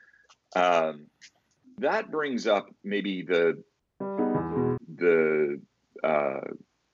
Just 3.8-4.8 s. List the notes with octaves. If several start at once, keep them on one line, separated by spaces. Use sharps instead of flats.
G3
B3 D#4 G#4
E2
B2 G#3